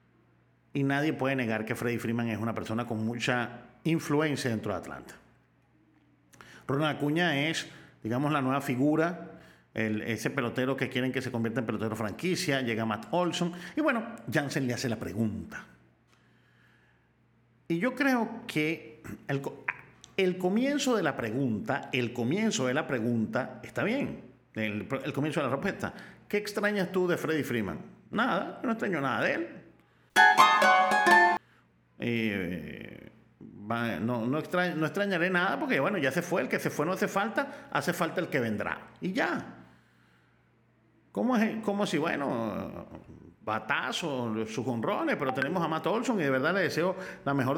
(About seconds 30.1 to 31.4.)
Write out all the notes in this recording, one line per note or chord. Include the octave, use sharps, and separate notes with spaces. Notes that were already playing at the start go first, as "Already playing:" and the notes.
G#4 F#5 G#5 A5
A5 C6 C#6 D#6
C#5 F#5
G#5
F4 A5